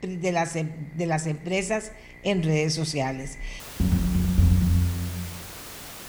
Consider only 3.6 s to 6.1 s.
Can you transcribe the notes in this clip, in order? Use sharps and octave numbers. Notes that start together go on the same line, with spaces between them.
F#2
F2
F2
F2
F2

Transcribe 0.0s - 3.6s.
las, em, de las empresas en redes sociales.